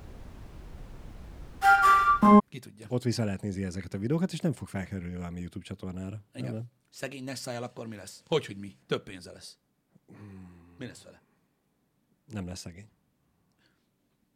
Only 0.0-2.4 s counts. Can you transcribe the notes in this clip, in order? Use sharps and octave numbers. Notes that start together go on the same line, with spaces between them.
G5 F6
D6
G#3 C6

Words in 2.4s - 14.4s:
Ki tudja? Ott vissza lehet nézni ezeket a videókat, és nem fog felkerülni valami YouTube csatornára. Igen. Nem, Szegény Nessájal akkor mi lesz? Hogy, hogy mi? Több pénze lesz. Mi lesz vele? nem lesz szegény.